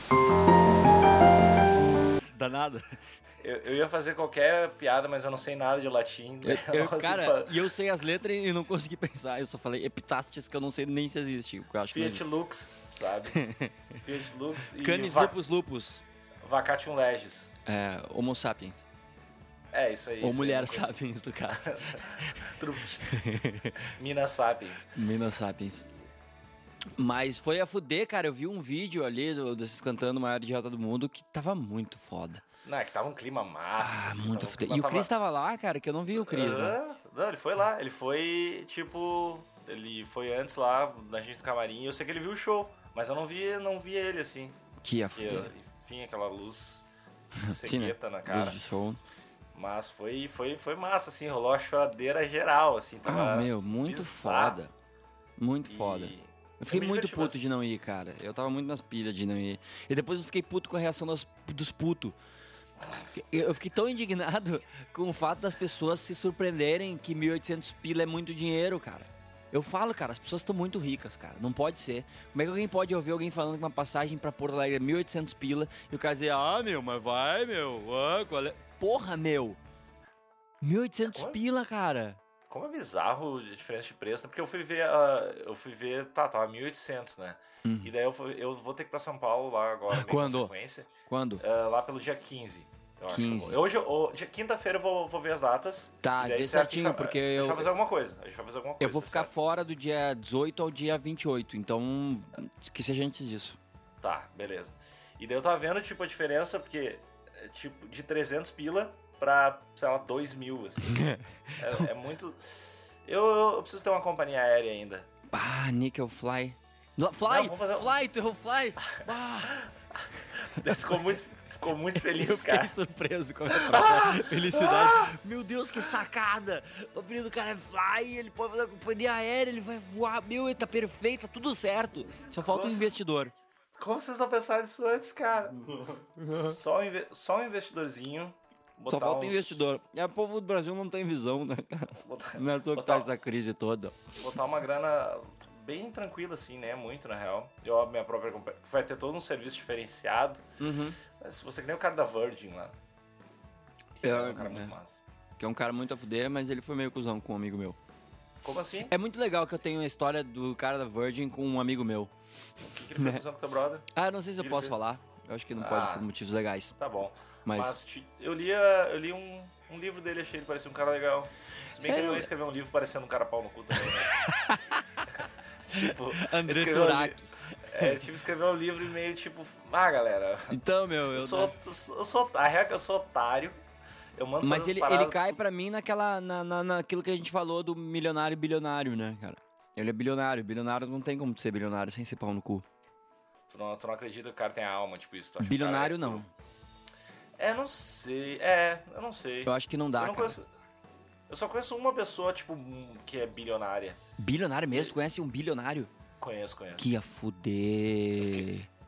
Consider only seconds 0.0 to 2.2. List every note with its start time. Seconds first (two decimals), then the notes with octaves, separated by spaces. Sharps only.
0.11 C3 C6
0.29 F2
0.47 F3 A#5
0.66 F1
0.84 C3 G#5
1.02 F2 G5
1.21 F3 F5
1.39 F1 F5
1.57 G3 G5
1.76 D3
1.94 D4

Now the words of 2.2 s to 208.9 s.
dá nada. Eu, eu ia fazer qualquer piada, mas eu não sei nada de latim. né? Eu- consigo cara, e eu sei as letras e não consegui pensar. Eu só falei epitastes que eu não sei nem se existe. Eu acho Fiat. Lux, sabe? Fiat Lux e Canis Va- lupus lupus. Vacatium legis. É, homo sapiens. É, isso aí. Ou isso mulher aí, uma coisa- sapiens, no caso. Minas sapiens. Minas sapiens. Mas foi a fuder, cara. Eu vi um vídeo ali do- desses cantando maior idiota do mundo que tava muito foda. Não, é que tava um clima massa. Ah, assim, muito um E o Cris tava lá, cara, que eu não vi o Cris, né? Aham. Não, ele foi lá. Ele foi, tipo... Ele foi antes lá, na gente do camarim. Eu sei que ele viu o show, mas eu não vi, não vi ele, assim. Que a fuder. enfim, aquela luz Sim, né? cegueta na cara. Luz show. Mas foi, foi, foi massa, assim. Rolou a choradeira geral, assim. Tava Ah, meu, muito bizarro. foda. Muito E- foda. Eu fiquei me muito diverti puto bastante. de não ir, cara. Eu tava muito nas pilhas de não ir. E depois eu fiquei puto com a reação dos, dos putos. Eu eu fiquei tão indignado com o fato das pessoas se surpreenderem que 1.800 pila é muito dinheiro, cara. Eu falo, cara, as pessoas estão muito ricas, cara. Não pode ser. Como é que alguém pode ouvir alguém falando que uma passagem pra Porto Alegre é 1.800 pila e o cara dizer, ah, meu, mas vai, meu. Ah, qual é? Porra, meu. 1.800 Como? pila, cara. Como é bizarro a diferença de preço, né? porque eu fui ver, ah, eu fui ver, tá, tava 1.800, né? E daí eu, fui- eu vou ter que ir pra São Paulo lá agora, Uhum. Quando? Quando? ah, lá pelo dia 15. Eu acho que eu 15. vou. Hoje, eu- quinta-feira eu vou, vou ver as datas. Tá, daí certo, certinho, a porque A gente eu- vai fazer alguma coisa, a gente vai fazer alguma coisa. Eu vou ficar certo? fora do dia 18 ao dia 28, então que seja antes disso. Tá, beleza. E daí eu tava vendo, tipo, a diferença, porque, é, tipo, de 300 pila pra, sei lá, 2 mil, assim. é, é muito... Eu, eu- eu preciso ter uma companhia aérea ainda. Ah, Nickel Fly. Fly! Não, fazer- Fly, tu Fly! Ah, Ficou muito, ficou muito eu feliz, fiquei cara. surpreso com a minha própria felicidade. Meu Deus, que sacada! O apelido do cara é Fly, ele pode fazer a companhia aérea, ele vai voar. Meu, ele tá perfeito, tá tudo certo. Só falta um investidor. Como vocês não pensaram nisso antes, cara? Só, um inve- só um investidorzinho. Só botar falta um uns- investidor. E o povo do Brasil não tem visão, né, cara? Botar, Não é toa que tá essa crise toda. botar uma grana bem tranquila, assim, né? Muito, na real. Eu, a minha própria companhia. Vai ter todo um serviço diferenciado. Uhum. Se você que nem o cara da Virgin lá. Que É, é um cara é. muito massa. Que é um cara muito a fuder, mas ele foi meio cuzão com um amigo meu. Como assim? É muito legal que eu tenho a história do cara da Virgin com um amigo meu. O que, que ele fez com o teu brother? Ah, eu não sei se eu Ele posso fez- falar. Eu acho que não Ah. pode por motivos legais. Tá bom. Mas- Mas, eu li, eu li um, um livro dele, achei ele parecia um cara legal. Se bem que É, ele não ia escrever um livro parecendo um cara pau no cu também, né? tipo, André Surak. É, tipo, escrever um livro e meio tipo, ah, galera, Então, meu, eu. eu sou, eu sou, é que eu sou otário, eu mando Mas ele, ele cai pra mim naquela. Na, na, naquilo que a gente falou do milionário e bilionário, né, cara? Ele é bilionário. Bilionário não tem como ser bilionário sem ser pau no cu. Tu não, tu não acredita que o cara tem alma, tipo isso. Tu acha Bilionário cara é não. É, não sei. É, eu não sei. Eu acho que não dá, eu, não cara. conheço- eu só conheço uma pessoa, tipo, hum, que é bilionária. Bilionário mesmo? Tu conhece um bilionário? Conheço, conheço. Que ia fuder.